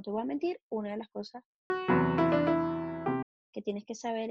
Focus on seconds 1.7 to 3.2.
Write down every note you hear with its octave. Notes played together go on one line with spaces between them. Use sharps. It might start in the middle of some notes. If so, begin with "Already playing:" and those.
Already playing: F#4
E2 C3 F#3
E4
D4
E4
C3 G4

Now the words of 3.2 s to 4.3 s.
que tienes que saber